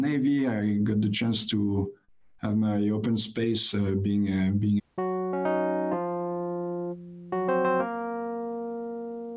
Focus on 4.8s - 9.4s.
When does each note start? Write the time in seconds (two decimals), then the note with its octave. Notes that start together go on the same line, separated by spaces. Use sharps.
4.98 F#3 F#4
5.33 C#4
5.45 D#4
5.91 F3 F4
7.32 F#3 F#4
7.48 C4 C5
7.65 C4 C5
7.80 A#3 A#4